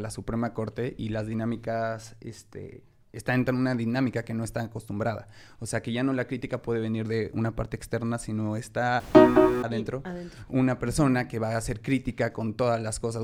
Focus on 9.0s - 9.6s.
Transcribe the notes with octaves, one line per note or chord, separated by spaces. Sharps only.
B2 D#4 F#4
D#4 F#4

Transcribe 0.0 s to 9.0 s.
la Suprema Corte y las dinámicas, este, está en una dinámica que no está acostumbrada. O sea, que ya no la crítica puede venir de una parte externa, sino está